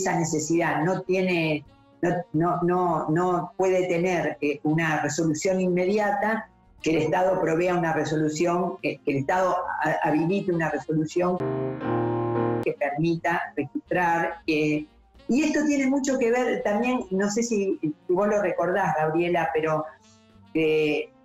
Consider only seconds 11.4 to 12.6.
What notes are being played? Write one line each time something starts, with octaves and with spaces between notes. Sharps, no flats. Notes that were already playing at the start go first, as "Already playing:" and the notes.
Already playing: D#2 C3 D#3 C4
D#2 A#2 D#3 C4
D#2 D#3 C4